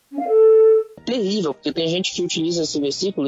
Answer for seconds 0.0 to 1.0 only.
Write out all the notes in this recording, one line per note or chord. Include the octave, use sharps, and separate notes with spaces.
C#4
F5
A4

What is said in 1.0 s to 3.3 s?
terrível, porque tem gente que utiliza esse versículo